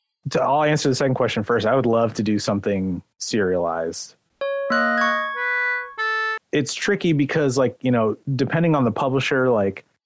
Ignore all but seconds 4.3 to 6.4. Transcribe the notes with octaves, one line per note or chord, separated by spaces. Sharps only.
C#5
A#3 D#5 F#6
C#6 G#6
B4
A4